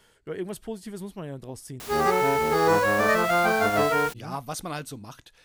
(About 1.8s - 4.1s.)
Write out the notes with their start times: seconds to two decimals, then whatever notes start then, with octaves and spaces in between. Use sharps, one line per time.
1.89 D#2 G#4
1.99 G4
2.04 F#3 G#4
2.10 A4
2.20 C#3
2.35 D#2
2.51 E3 G#4
2.67 G#2 B4
2.82 G#2 C#5
2.98 A3 D5
3.08 D#5
3.13 F3 E5
3.29 F3 F5
3.44 A3 G5
3.60 G#2 F5
3.75 D3 E5
3.91 D3 A#4